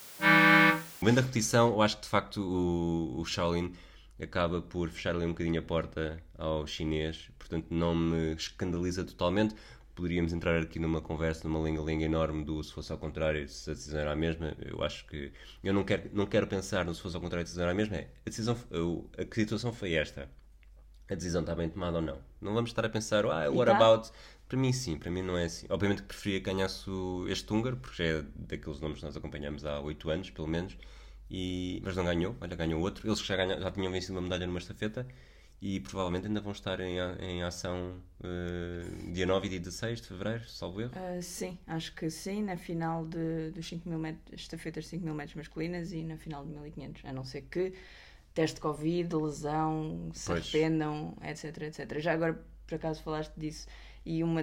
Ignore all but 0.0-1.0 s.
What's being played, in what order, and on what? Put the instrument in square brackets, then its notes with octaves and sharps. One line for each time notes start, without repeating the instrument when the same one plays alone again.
[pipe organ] E3 G3 D#4